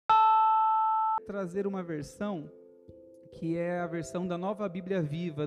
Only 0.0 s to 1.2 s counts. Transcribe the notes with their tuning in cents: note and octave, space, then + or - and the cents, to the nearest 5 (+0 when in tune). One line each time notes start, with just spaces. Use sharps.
A5 +0 E6 +0